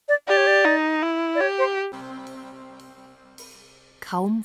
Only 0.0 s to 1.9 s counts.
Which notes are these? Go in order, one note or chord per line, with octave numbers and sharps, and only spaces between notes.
D5
G4 D5
C#5
D5
D#4
E4
D5
G4 C#5
C5